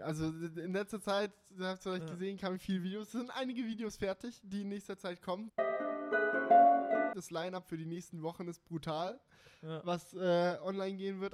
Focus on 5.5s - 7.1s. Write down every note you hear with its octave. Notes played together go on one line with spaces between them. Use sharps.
G4 C5 D#5 E5
D4
G#4 B4 E5
C#4 E4 F#4 C5
C#4 F#4 D5 F5
D4 B4 E5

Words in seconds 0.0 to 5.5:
Also in letzter Zeit, ihr habt es vielleicht Ja. gesehen, kamen viele Videos. Es sind einige Videos fertig, die in nächster Zeit kommen.